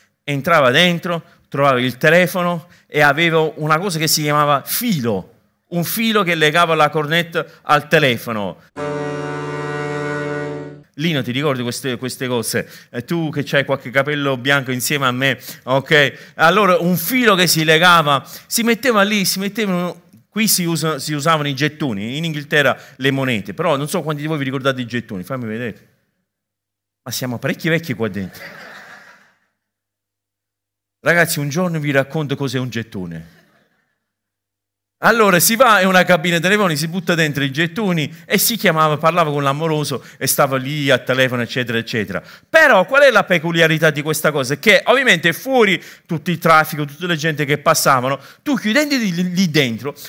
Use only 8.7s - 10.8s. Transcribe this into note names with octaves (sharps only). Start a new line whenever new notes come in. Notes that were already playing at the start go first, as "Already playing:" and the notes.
F#2 D3